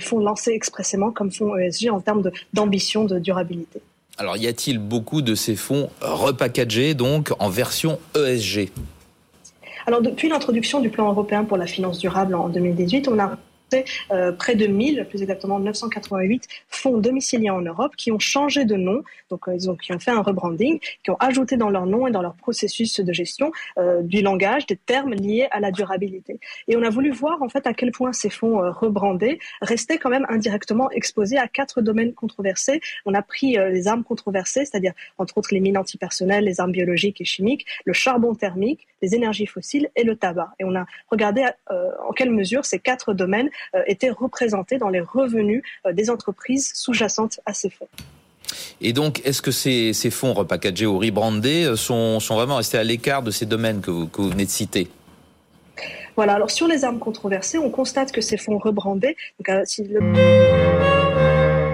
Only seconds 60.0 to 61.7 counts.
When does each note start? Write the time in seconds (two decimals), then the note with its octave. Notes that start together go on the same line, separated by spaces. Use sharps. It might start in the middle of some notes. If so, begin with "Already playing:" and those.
Already playing: G#2 F3
60.14 C5
60.48 F2 D#3
60.82 C#5
61.15 D#2 D#3 C5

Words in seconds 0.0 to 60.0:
fonds lancés expressément comme fonds ESG en termes d'ambition de, de durabilité. Alors, y a-t-il beaucoup de ces fonds repackagés, donc en version ESG alors, depuis l'introduction du plan européen pour la finance durable en 2018, on a euh, près de 1000, plus exactement 988 fonds domiciliés en Europe qui ont changé de nom, donc euh, ils ont, qui ont fait un rebranding, qui ont ajouté dans leur nom et dans leur processus de gestion euh, du langage, des termes liés à la durabilité. Et on a voulu voir en fait à quel point ces fonds euh, rebrandés restaient quand même indirectement exposés à quatre domaines controversés. On a pris euh, les armes controversées, c'est-à-dire entre autres les mines antipersonnelles, les armes biologiques et chimiques, le charbon thermique, les énergies fossiles et le tabac. Et on a regardé euh, en quelle mesure ces quatre domaines étaient représentés dans les revenus euh, des entreprises sous-jacentes à ces fonds. Et donc, est-ce que ces, ces, fonds repackagés ou rebrandés sont, sont vraiment restés à l'écart de ces domaines que vous, que vous venez de citer? Voilà. Alors sur les armes controversées, on constate que ces fonds rebrandés, donc euh, si le